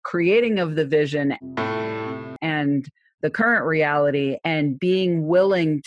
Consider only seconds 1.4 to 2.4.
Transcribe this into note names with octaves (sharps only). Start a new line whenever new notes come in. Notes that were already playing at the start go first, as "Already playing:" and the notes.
Already playing: F2 C3 G3
F2 A2 A3
G3
C3